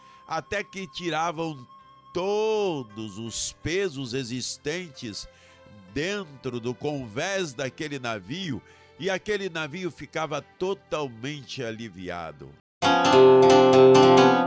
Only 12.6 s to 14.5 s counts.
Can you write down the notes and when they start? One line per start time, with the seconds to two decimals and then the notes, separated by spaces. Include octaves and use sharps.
12.82 F3 B3 C#4
13.04 C4 D4
13.12 C3
13.42 F3
13.50 C4 D4
13.73 C3
13.94 C4 D4
14.03 F3
14.17 B3 C#4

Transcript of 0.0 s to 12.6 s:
até que tiravam todos os pesos existentes dentro do convés daquele navio e aquele navio ficava totalmente aliviado.